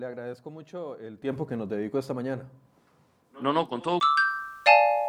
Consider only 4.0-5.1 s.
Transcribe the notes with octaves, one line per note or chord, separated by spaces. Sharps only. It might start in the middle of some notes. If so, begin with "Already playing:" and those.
D6 E6
G6
D5 F5 G#5 A5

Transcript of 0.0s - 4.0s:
agradezco mucho el tiempo que nos dedicó esta mañana. No, no, con todo